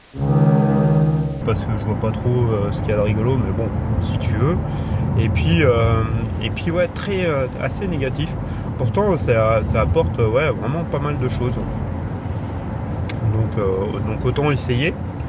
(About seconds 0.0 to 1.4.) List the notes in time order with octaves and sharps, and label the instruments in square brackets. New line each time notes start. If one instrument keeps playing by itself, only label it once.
[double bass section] C#2 D#3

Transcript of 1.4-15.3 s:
Parce que je vois pas trop ce qu'il y a de rigolo, mais bon, si tu veux. Et puis, et puis ouais, très assez négatif. Pourtant ça, apporte vraiment pas mal de choses. Donc, donc autant essayer.